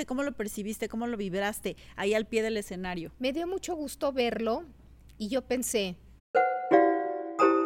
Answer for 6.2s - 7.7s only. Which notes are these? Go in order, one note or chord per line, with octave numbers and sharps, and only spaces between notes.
B4 C5 F#5
E4 F#4 G4 D5 F5
E4 G4 C5 A5 A#5 D#6